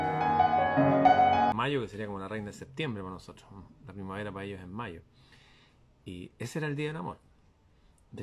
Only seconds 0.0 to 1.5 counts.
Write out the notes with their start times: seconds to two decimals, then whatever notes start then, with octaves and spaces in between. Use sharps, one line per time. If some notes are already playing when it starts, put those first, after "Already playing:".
Already playing: F#2 D#3 F#5 G#5
0.21 G#5
0.39 F#5
0.58 C#5
0.77 F#2 C#3 D#5
1.05 F#5
1.33 G#5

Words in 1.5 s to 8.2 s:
mayo, que sería como la reina de septiembre para nosotros. La primavera para ellos es mayo. Y ese era el Día del Amor. De